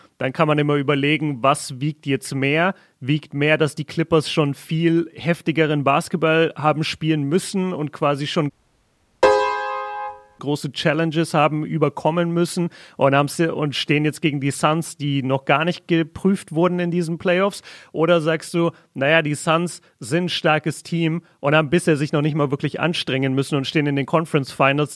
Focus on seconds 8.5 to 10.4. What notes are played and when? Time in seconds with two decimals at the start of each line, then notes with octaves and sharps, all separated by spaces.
9.23 G#4 C5 B5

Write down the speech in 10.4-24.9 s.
große Challenges haben überkommen müssen und, haben sie, und stehen jetzt gegen die Suns, die noch gar nicht geprüft wurden in diesen Playoffs? Oder sagst du, naja, die Suns sind ein starkes Team und haben bisher sich noch nicht mal wirklich anstrengen müssen und stehen in den Conference Finals.